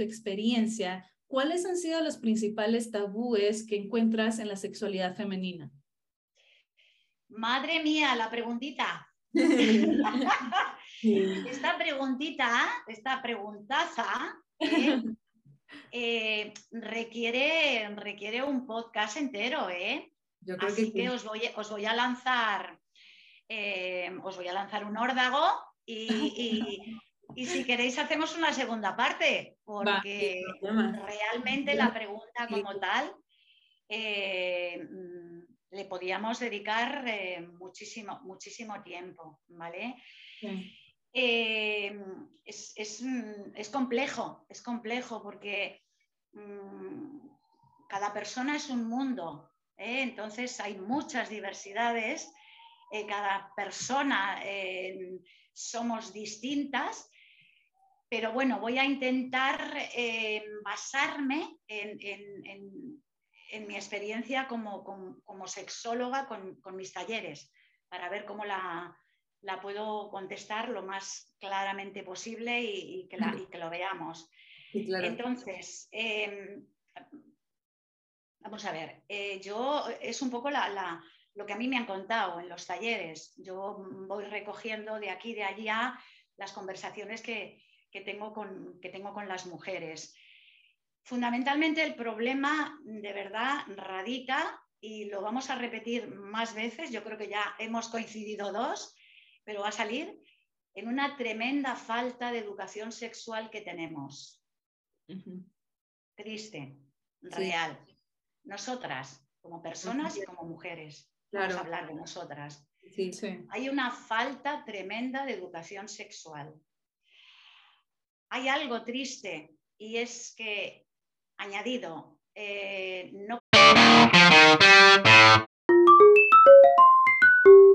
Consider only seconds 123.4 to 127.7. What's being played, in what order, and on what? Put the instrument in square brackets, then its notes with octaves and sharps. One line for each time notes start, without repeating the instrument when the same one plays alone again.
[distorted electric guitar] A3 D5
A#2 D#3
F3
D#3
G3
A2
[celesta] F4
D6
G#4
E7
E6
C#5
F5
C6
C7
F#6
G4